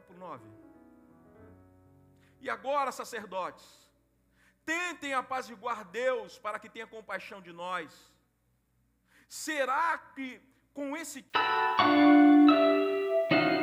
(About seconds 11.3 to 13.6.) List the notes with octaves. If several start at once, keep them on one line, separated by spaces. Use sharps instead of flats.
F#4 A4 G5 B5 E6
D4 F4 F5 F#5 C#6
G4 E5 E6
C#4 D#4 E4 F#4 F5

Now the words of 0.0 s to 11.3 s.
para o 9. E agora, sacerdotes, tentem apaziguar Deus para que tenha compaixão de nós. Será que com esse